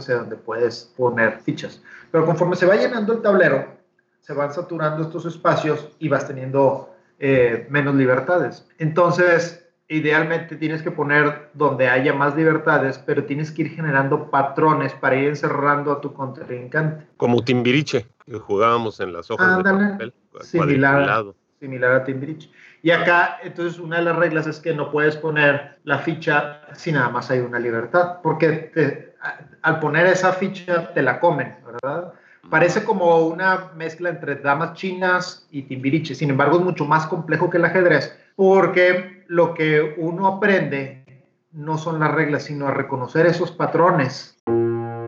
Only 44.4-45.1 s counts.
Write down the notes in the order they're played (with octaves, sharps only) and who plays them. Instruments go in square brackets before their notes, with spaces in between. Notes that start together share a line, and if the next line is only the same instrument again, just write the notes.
[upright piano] A#2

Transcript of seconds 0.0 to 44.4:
hacia donde puedes poner fichas. Pero conforme se va llenando el tablero, se van saturando estos espacios y vas teniendo eh, menos libertades. Entonces, idealmente tienes que poner donde haya más libertades, pero tienes que ir generando patrones para ir encerrando a tu contrincante. Como Timbiriche, que jugábamos en las hojas de papel. Similar, similar a Timbiriche. Y acá, entonces, una de las reglas es que no puedes poner la ficha si nada más hay una libertad, porque al poner esa ficha te la comen, ¿verdad? Parece como una mezcla entre damas chinas y Timbiriche, sin embargo es mucho más complejo que el ajedrez, porque lo que uno aprende no son las reglas, sino a reconocer esos patrones.